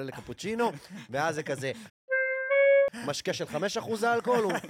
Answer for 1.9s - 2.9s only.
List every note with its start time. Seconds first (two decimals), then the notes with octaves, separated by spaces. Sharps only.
2.11 C5
2.50 C#5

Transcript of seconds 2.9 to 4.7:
משקה של 5% אלכוהול, הוא,